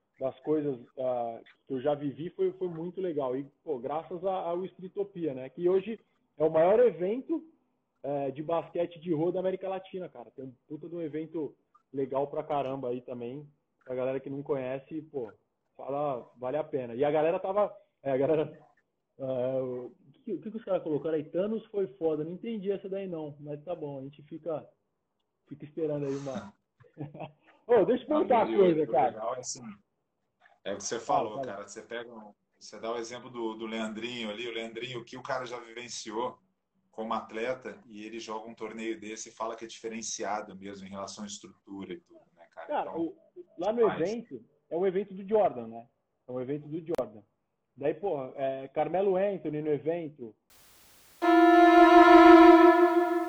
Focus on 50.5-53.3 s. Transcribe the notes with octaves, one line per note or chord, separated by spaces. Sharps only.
E4 F4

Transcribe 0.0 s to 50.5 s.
das coisas uh, que eu já vivi, foi, foi muito legal. E, pô, graças ao Streetopia, né? Que hoje é o maior evento é, de basquete de rua da América Latina, cara. Tem um puta de um evento legal pra caramba aí também. Pra galera que não conhece, pô, fala, vale a pena. E a galera tava. É, a galera. Uh, o, que, que os caras colocaram aí? Thanos foi foda. Não entendi essa daí não, mas tá bom, a gente fica, fica esperando aí uma. Ô, deixa eu perguntar uma coisa, cara. Legal é, assim, é o que você falou, cara. Você pega. Você dá o exemplo do, do Leandrinho ali, o Leandrinho, o que o cara já vivenciou como atleta e ele joga um torneio desse e fala que é diferenciado mesmo em relação à estrutura e tudo, né, cara? Cara, então, o, lá no evento, é um evento do Jordan, né? É um evento do Jordan. Daí, pô, é, Carmelo Anthony no evento,